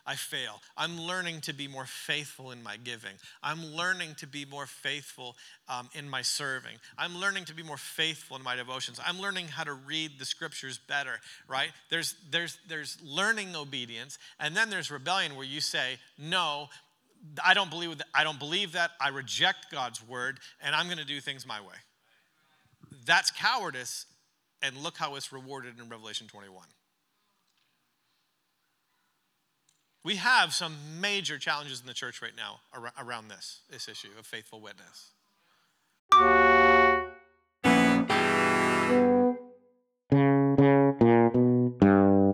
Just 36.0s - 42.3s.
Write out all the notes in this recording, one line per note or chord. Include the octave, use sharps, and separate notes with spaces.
D#2 F#4 D6
A#1 F2 E3 A#3 B3 C#4
G2 B2 E3 G#4 G5
B3
C#3
C#3
A#2
B2
G2